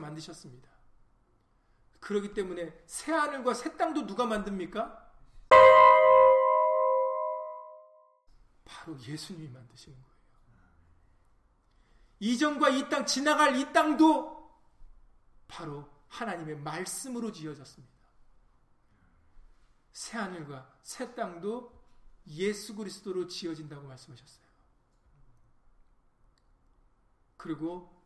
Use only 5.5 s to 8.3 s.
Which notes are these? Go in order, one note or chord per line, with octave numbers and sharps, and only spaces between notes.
C5 D#5 B5 C6